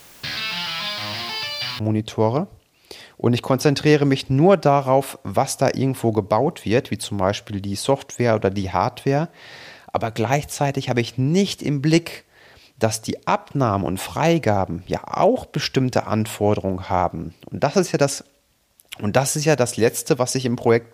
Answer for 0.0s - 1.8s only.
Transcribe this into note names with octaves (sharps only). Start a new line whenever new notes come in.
D2
A3
F3
E3
G#3
G#2
A#2
A4
D5
B2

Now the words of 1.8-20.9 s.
monitore und ich konzentriere mich nur darauf, was da irgendwo gebaut wird, wie zum Beispiel die Software oder die Hardware, aber gleichzeitig habe ich nicht im Blick, dass die Abnahmen und Freigaben ja auch bestimmte Anforderungen haben. Und das ist ja das, und das ist ja das Letzte, was ich im Projekt